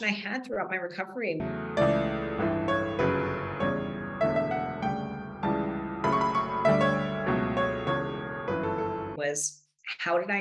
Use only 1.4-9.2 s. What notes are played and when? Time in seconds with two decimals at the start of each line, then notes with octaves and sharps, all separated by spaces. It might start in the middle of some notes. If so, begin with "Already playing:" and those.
Already playing: E2 C#3 F#3 A3
1.77 C#2 C#3 E3 A3 D5
2.38 A1 G2 E3 A3
2.68 C#5
2.99 G1 F#2 C#3 F#3 B4
3.60 E2 C#3 G3 C#5
4.21 E1 E2 D3 A3 E5
4.36 E5
4.51 F#5
4.82 D2 C#3 G3 G5
5.43 C#2 C#3 E3 G3 A5
6.04 F#1 F#2 C#3 F#3 A3 B5
6.12 C#6
6.21 B5
6.35 C#6
6.65 D2 D3 G3 E5
6.81 C#5
7.26 C#2 B2 F#3 A3
7.57 C#5
7.87 E1 E2 C#3 C#5
8.48 G1 F#2 E3 B4
8.63 A4
8.78 A4